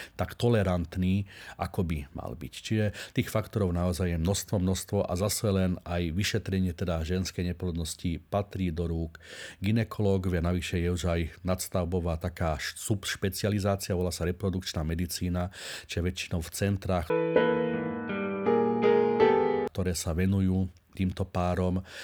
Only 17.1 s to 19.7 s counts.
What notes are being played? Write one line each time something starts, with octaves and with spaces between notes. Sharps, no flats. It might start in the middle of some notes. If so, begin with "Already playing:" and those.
Already playing: E3 A4 B4
A#3 A4 B4
G#2
G3
A#2 G#4 A#4
G#3 G#4 A#4
B3 G4 A4